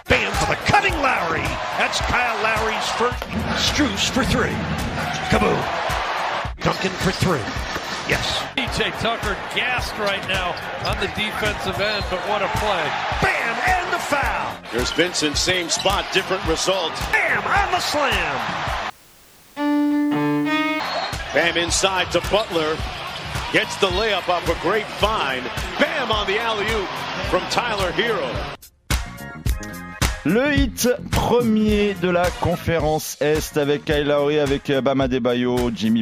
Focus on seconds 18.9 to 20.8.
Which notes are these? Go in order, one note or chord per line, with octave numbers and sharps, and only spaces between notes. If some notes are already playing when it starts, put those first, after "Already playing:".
D4
D3
D#4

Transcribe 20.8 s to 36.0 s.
Bam inside to Butler. Gets the layup off a great find. Bam on the alley-oop from Tyler Hero. Le hit premier de la conférence Est avec Kyle Lowry, avec euh, Bama Debayo, Jimmy